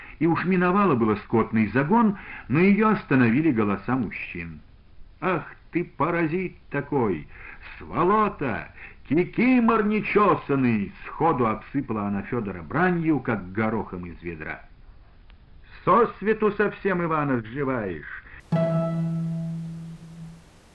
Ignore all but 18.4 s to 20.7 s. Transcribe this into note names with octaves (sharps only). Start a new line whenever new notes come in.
E3 E5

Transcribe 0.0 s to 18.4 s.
и уж миновала было скотный загон, но ее остановили голоса мужчин. «Ах ты, паразит такой! Сволота! «Кикимор нечесанный!»— сходу обсыпала она Федора бранью, как горохом из ведра. «Сосвету совсем, Ивана, сживаешь.